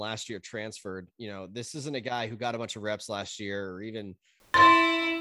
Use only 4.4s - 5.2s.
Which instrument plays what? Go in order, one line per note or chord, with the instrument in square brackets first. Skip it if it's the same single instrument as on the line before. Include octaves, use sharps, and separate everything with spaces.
[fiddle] E4 [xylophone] C6 [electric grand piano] A6